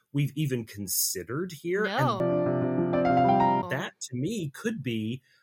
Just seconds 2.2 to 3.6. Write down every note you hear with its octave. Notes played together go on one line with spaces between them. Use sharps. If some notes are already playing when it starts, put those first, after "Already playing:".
Already playing: C3 F3 D5
D4
C3
C3
F3
C4 D5
F5
C3
F5
G3 G5
A#5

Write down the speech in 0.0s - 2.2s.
we've even considered here, No.